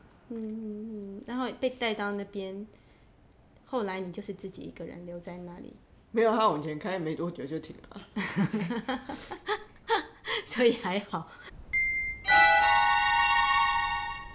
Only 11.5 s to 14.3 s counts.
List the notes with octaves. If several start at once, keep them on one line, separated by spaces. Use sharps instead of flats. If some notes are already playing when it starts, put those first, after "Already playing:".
C7
E5 G5 G#5 F#6 B6
A#5 C#6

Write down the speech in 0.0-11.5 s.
嗯嗯，然后被带到那边，后来你就是自己一个人留在那里。没有，他往前开没多久就停了。所以还好，